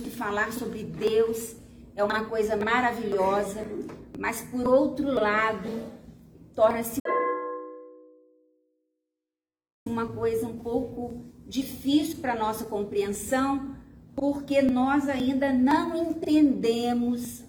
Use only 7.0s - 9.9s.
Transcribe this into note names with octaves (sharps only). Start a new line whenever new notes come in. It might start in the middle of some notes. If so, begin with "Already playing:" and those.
D#4 F#4 B4 D5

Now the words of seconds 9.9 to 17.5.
uma coisa um pouco difícil para nossa compreensão, porque nós ainda não entendemos